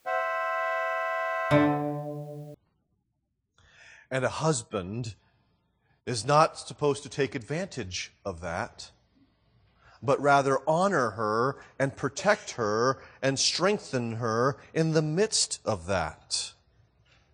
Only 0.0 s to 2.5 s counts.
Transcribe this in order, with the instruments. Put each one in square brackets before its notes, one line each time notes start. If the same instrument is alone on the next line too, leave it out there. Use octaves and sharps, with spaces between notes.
[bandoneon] C5 E5 F#5
[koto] D3